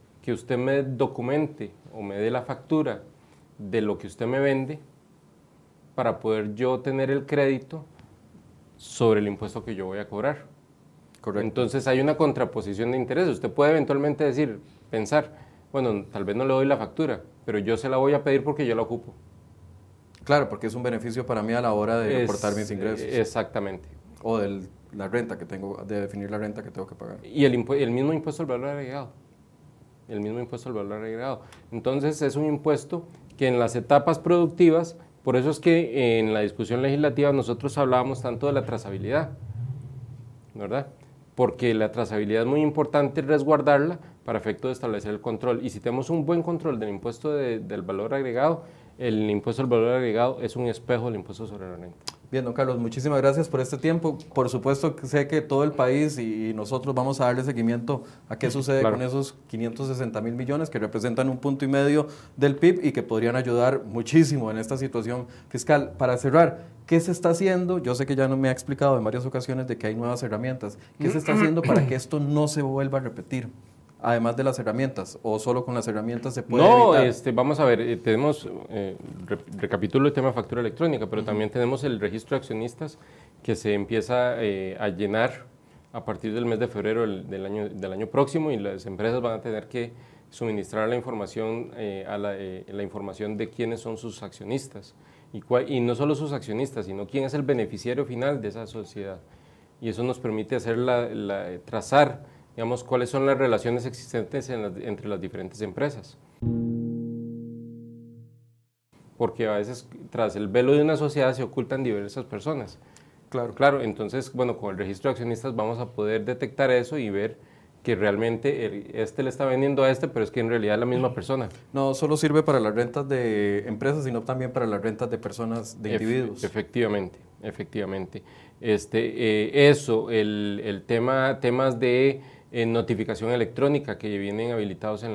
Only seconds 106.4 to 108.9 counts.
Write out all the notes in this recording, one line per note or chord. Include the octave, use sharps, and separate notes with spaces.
A#2 D#3